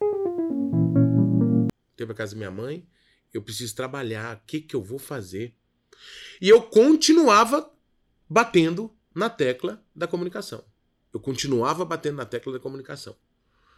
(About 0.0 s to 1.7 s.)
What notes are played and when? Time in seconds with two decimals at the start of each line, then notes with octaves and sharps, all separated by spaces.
0.01 G#4
0.13 G4
0.26 F4
0.38 E4
0.50 A#3 C#4
0.73 A#2 E3 E4
0.95 A#2 C#4
1.18 G3
1.41 A#3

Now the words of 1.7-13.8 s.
Teve a casa da minha mãe, eu preciso trabalhar. O que, que eu vou fazer? E eu continuava batendo na tecla da comunicação. Eu continuava batendo na tecla da comunicação.